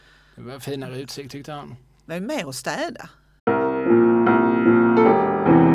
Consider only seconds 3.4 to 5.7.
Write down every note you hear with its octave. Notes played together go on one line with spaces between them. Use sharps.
C2 A#4
A#2 F3
C2
A#2 F3
A4
E1 G4
E2 C3 E3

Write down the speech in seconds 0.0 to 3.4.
Det var finare utsikt tyckte han. Det är mer att städa.